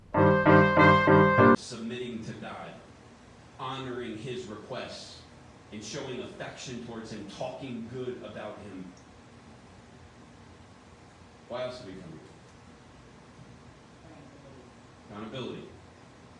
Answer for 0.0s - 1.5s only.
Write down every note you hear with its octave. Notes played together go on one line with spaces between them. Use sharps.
G2 D#3 G3 C5
G2 D#3 G3 C5
G2 D#3 G3 C5
G2 D#3 G3 C5
A#2 G3 A#3 D4 F4